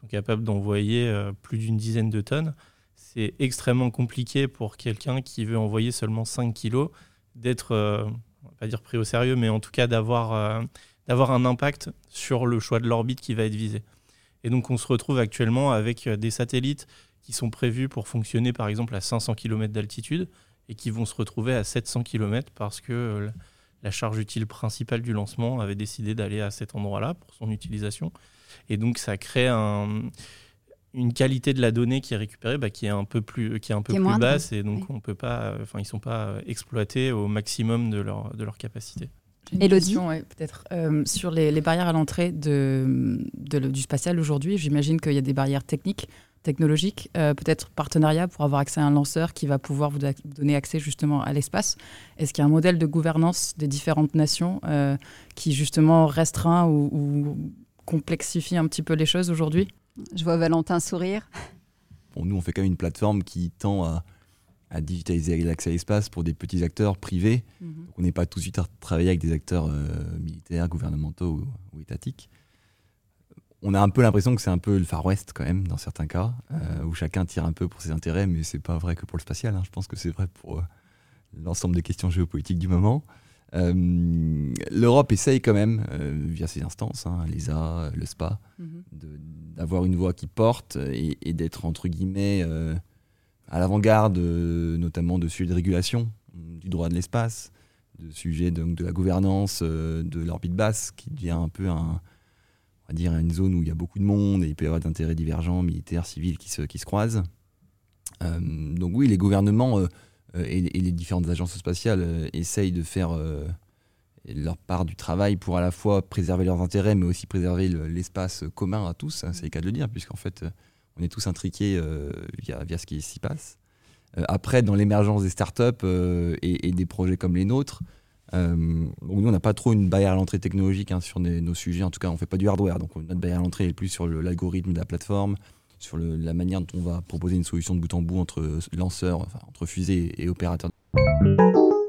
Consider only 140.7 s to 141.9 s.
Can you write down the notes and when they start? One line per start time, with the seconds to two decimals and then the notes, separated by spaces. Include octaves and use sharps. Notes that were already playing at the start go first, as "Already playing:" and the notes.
140.94 G1 C2 C5 C#7
141.07 D2 E5
141.21 G2 D3 G3
141.38 F#3 A4 B4 G#5 A#5
141.54 D#4 F#4 G4 A4
141.71 G#4